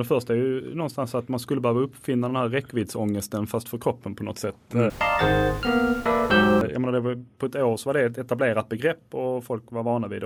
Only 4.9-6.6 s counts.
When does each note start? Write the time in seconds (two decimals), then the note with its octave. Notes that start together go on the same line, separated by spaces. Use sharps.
5.01 D5 D#5 F5 A5 A#5 C6
5.19 G#1 D#3 G#4 C5 F#5 A6
5.63 A#3 B3 F6
6.06 A#3 A4 B4 D5 E5
6.30 G#2 F#3 G4 C5 E6 G6